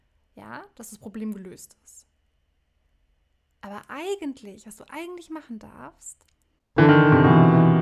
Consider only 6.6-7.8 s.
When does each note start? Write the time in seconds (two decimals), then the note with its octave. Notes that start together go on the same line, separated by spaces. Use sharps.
6.78 D3 E3
6.89 D#3
7.12 C3
7.24 B2 E3